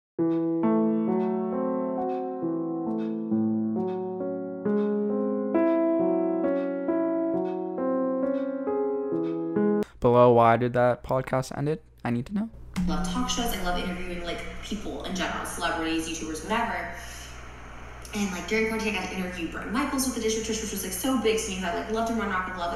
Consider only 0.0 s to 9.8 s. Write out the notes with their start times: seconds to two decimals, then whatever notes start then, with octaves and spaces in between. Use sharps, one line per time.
0.19 E3
0.63 A3
1.08 F#3
1.53 C4
1.97 F#4
2.42 E3
2.86 A3
3.31 A2
3.76 F#3
4.20 C#4
4.65 G#3
5.10 C4
5.54 E4
5.99 F#3
6.44 C#4
6.88 E4
7.34 F#3
7.78 C4
8.23 C#4
8.67 G#4
9.12 E3
9.56 G#3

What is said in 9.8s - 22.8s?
below why did that podcast end it? I need to know. Love talk shows. I love interviewing like people in general, celebrities, YouTubers, whatever. And like during quarantine, I got to interview Bret Michaels with the Dish with Trish, which was like so big to me I like loved him run Rock of Love.